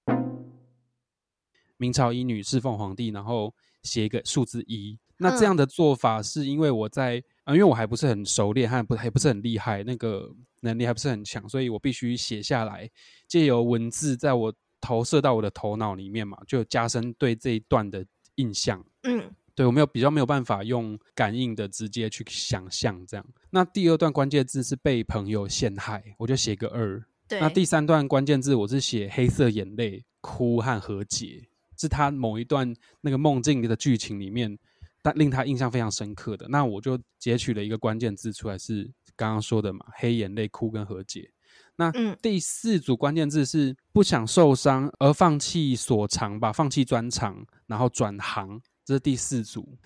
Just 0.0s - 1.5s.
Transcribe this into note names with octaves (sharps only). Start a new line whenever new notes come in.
B2 A3 B3 C4 D#4 F4